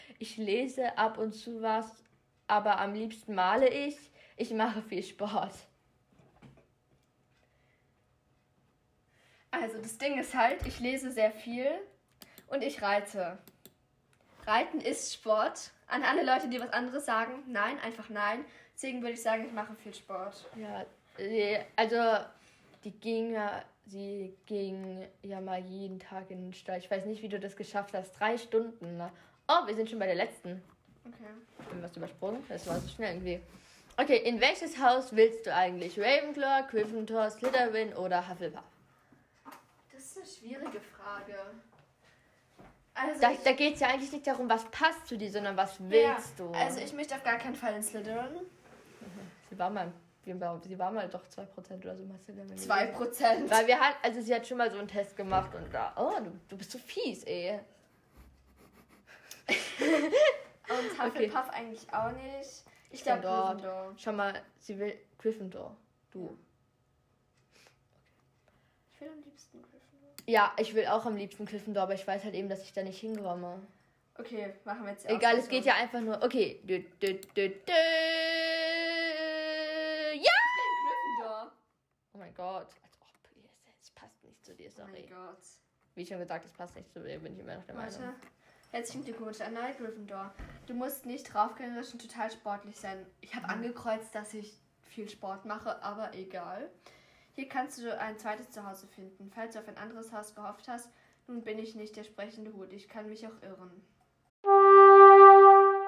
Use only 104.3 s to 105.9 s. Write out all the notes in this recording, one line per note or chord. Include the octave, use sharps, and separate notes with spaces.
G4